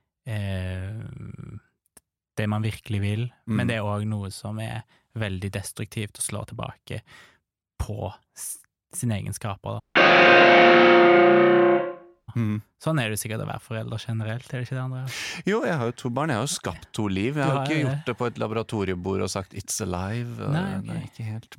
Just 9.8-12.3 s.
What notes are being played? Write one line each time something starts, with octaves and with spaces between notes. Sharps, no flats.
F4 C5 C#5 D#5